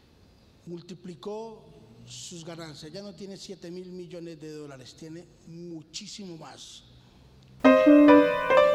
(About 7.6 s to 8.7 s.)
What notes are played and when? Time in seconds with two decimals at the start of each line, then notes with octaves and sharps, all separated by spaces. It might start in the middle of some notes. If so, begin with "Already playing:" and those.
7.64 C4 C5 D#5
7.86 D4
8.08 B4 D5
8.50 C5
8.57 D5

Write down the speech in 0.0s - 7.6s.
multiplicó sus ganancias. Ya no tiene 7 mil millones de dólares, tiene muchísimo más.